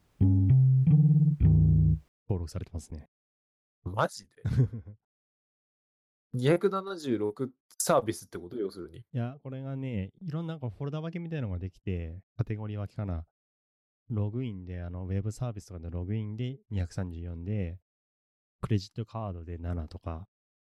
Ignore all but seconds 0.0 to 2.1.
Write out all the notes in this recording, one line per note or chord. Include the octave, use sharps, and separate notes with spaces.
G2 C#4
C3
D3 E3
C#2 G2 D#3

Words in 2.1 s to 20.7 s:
登録されてますね。マジで？?276 サービスってこと？要するに。いや、これがね、いろんなフォルダ分けみたいなのができて、カテゴリー分けかな。ログインで、あの、ウェブサービスとかでログインで234で、クレジットカードで7とか、